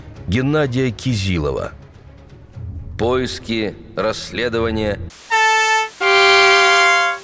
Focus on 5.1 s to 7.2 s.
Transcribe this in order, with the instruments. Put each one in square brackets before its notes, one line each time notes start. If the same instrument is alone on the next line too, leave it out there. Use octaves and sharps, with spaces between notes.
[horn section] A4 A5
[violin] G4 [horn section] C#5 F5 C6